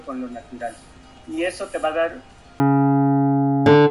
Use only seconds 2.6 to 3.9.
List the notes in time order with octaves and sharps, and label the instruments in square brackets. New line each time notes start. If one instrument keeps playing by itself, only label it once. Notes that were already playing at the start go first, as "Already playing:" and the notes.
Already playing: [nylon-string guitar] C#3
D3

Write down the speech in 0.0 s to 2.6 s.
con lo natural. Y eso te va a dar